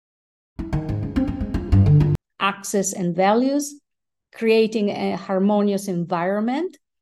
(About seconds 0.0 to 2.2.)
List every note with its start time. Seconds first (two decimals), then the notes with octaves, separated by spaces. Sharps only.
0.59 E4
0.73 D#3
0.89 G#2
1.03 C#2
1.16 C4
1.28 C4
1.40 G#3
1.54 F4
1.72 G2
1.86 D3
2.00 F4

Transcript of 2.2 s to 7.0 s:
access, and values, creating a harmonious environment